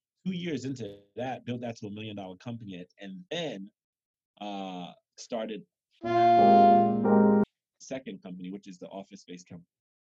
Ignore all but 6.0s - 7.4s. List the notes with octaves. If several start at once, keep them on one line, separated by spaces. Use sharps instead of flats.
A#2 F4
G#3 C4 G4 A#4
A#2
G#3 C4 G4 A#4